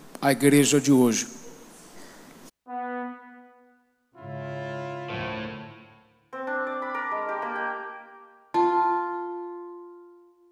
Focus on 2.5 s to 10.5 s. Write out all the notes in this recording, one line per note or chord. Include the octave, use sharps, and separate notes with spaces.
B3
G#2 C#3 E4 F4
D2 A2 A#4 C5
C4
D4
D5
B5
A#4
G#3
G4
A#3
G5
F4 A5